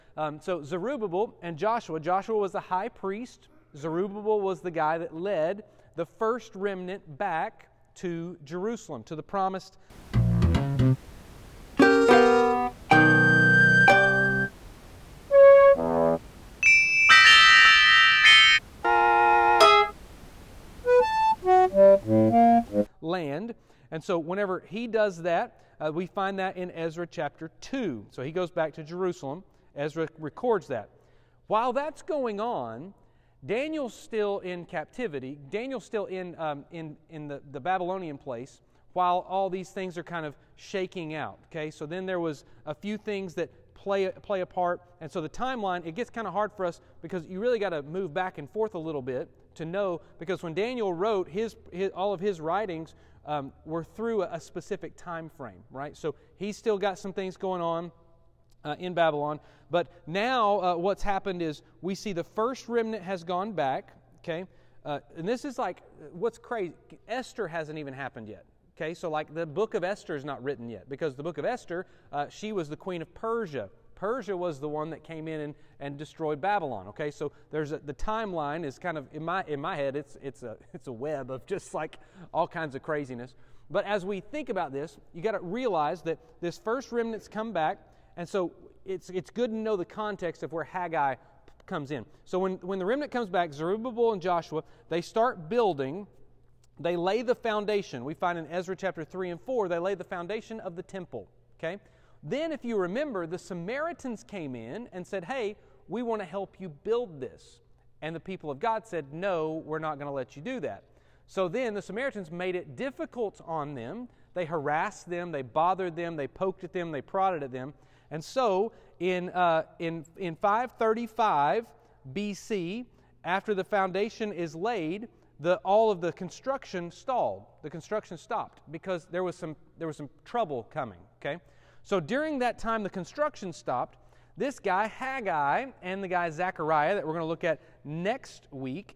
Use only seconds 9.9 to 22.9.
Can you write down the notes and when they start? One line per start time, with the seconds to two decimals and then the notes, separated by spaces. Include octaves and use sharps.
10.13 A#1
10.42 E2
10.55 C#3
10.79 C3
11.79 C#4 G4 A#4
12.08 B3 G4 F5
12.91 B1 D#3 G5 G6
13.88 C2 D5 G5
15.32 C#5
15.76 E2
16.63 D7 E7
17.09 D#6 E6 G6 A#6 B6 D7
17.25 A6 A#6 D7 F7 G7
17.65 E6
18.24 A6 A#6 C7 C#7 D#7 G7
18.85 F4 A#4 G#5
19.60 G#4 E5 D#6
20.86 B4
21.01 A5
21.45 F#4
21.72 G3
22.04 A2
22.29 A#3
22.68 G#2